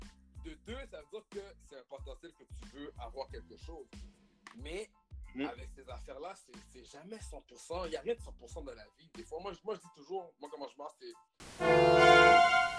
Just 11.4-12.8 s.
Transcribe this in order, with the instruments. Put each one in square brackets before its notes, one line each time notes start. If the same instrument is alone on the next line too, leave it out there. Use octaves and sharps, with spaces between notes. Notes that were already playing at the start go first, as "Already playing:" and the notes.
[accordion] D2 E3 A3 [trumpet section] F4
[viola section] F5 [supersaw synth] F#5 C6 F6